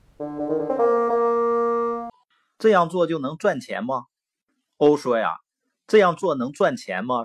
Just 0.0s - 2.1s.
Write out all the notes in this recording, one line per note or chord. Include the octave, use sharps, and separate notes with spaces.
D3
D3
D#3
D3
C4
A#3
A#3